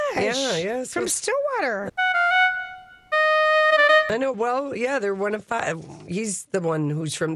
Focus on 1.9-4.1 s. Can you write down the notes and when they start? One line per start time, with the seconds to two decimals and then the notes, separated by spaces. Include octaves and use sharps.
1.98 F#5
2.14 F5
2.31 F#5
3.13 D#5
3.72 D#5
3.78 D5
3.89 D#5